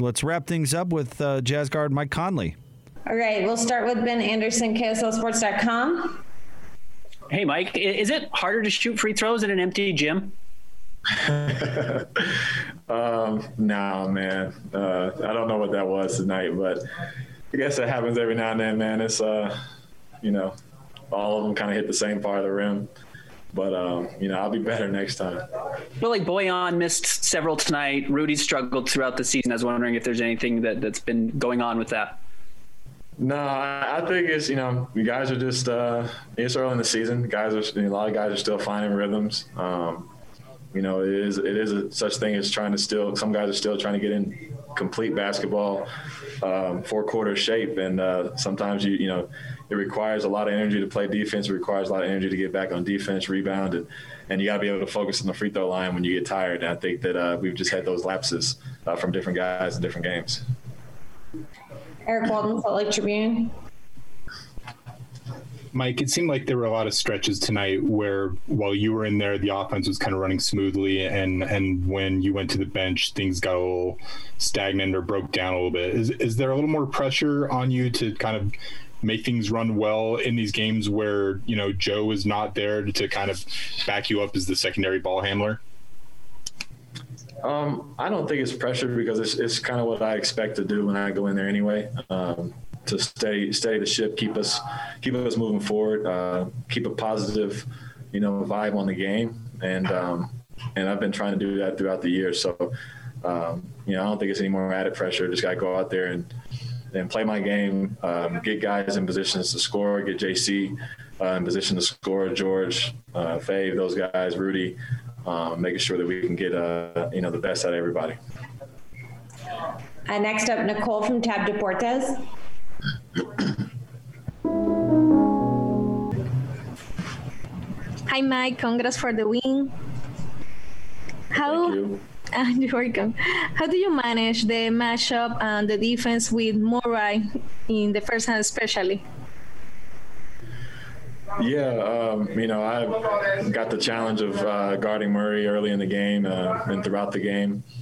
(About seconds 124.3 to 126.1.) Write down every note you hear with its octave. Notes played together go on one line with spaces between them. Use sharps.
E4
G#3
E4
B2
D#4
G#3 C#4
B2
G#3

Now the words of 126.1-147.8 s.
Hi, Mike. Congrats for the win. How? Uh, you're welcome. How do you manage the matchup and the defense with Murray in the first hand, especially? Yeah, um, you know, I got the challenge of uh, guarding Murray early in the game uh, and throughout the game.